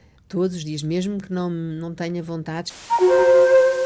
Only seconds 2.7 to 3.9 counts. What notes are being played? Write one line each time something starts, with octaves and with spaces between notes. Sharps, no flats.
A#5
F#4
C5